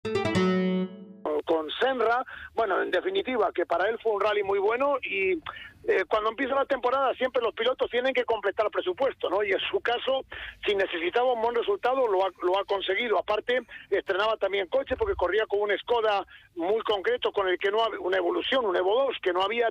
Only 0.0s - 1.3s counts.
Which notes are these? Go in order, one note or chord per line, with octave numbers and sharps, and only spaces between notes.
A3
G4
E4
F#3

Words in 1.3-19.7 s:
con Senra. Bueno, en definitiva, que para él fue un rally muy bueno y eh, cuando empieza la temporada siempre los pilotos tienen que completar presupuesto, ¿no? Y en su caso, si necesitaba un buen resultado, lo ha, lo ha conseguido. Aparte, estrenaba también coche porque corría con un Skoda muy concreto con el que no había una evolución, un Evo 2, que no había